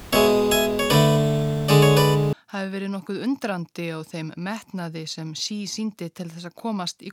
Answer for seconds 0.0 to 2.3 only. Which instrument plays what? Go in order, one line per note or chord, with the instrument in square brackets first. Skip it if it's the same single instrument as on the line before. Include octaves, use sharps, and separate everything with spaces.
[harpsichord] B2 G#3 C#5 E5
E5 G#5
C#5
D3 A3 B4 D5
D3 G#3 D5
C#5
B4 D5